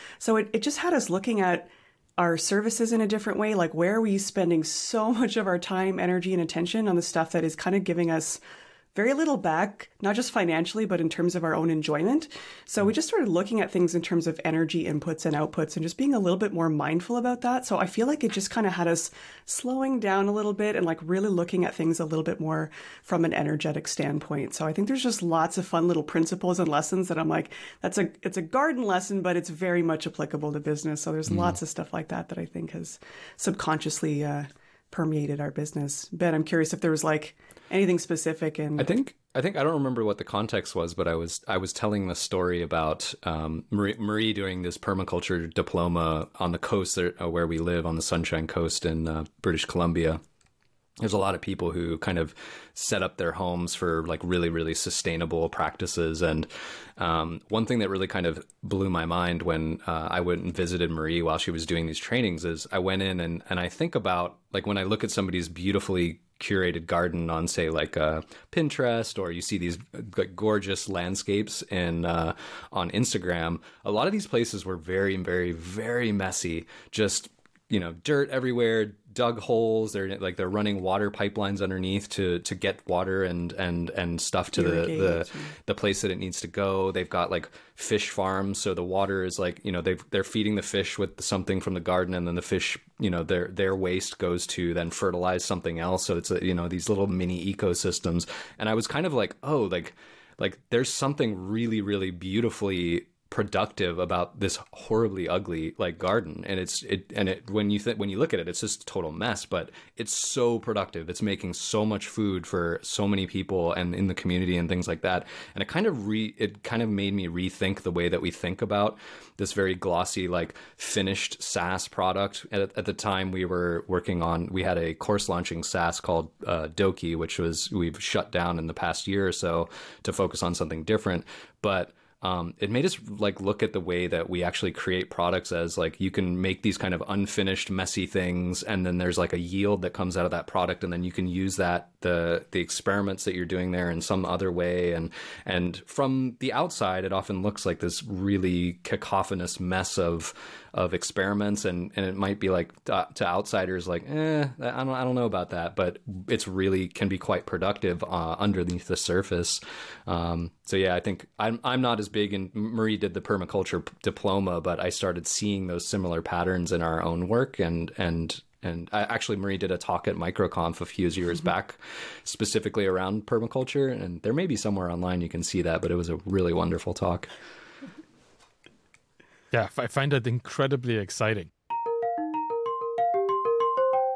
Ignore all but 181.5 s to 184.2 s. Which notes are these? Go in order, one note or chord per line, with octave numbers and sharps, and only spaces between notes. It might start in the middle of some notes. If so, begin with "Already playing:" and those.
A#5
A#4
F5
D#4
A#5
A#4
C6
A#4
F5
G4
C6
A#4
C6
C5
G5